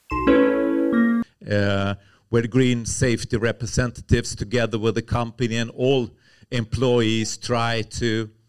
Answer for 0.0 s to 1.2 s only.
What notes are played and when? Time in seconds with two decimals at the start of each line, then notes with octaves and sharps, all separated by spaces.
0.10 B1 C6 E7
0.27 A3 C#4 E4 A4 B4 C#5
0.93 A#3 A#6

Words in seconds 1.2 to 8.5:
uh, where green safety representatives, together with the company and all employees, try to